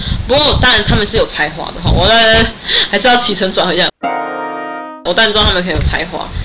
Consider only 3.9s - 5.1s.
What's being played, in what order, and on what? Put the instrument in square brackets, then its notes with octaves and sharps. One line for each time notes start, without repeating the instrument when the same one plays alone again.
[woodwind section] D3 F3 A#4 [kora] C4 F5 F#5 [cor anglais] D#4